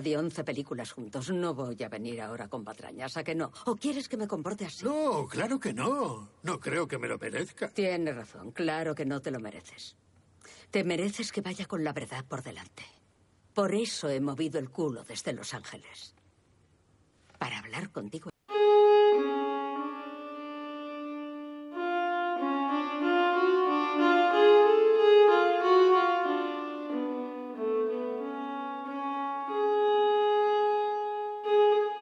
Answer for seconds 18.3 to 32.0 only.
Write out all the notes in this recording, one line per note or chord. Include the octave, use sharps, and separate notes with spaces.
G#4
C#4
D4
F4
C#4
D4
F4
F#4
D4
F4
G#4
A4
G#4
F4
F#4
F4
D4
B3
A3
B3
C#4
C#4
G#4
G#4